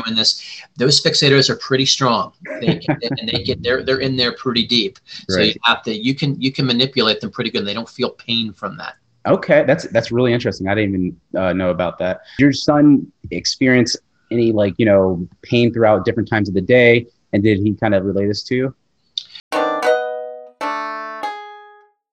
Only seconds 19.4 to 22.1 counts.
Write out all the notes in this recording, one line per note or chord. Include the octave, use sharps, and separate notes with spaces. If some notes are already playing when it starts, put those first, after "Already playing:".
D#3 B3 C4 D4
B3 B4 D#5
A3 D4
G#4